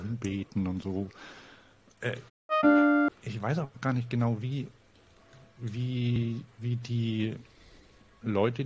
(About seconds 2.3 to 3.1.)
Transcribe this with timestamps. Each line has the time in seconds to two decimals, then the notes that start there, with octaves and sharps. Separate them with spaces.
2.51 D#5
2.63 D4 F5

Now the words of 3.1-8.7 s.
ich weiß auch gar nicht genau, wie, wie, wie die Leute,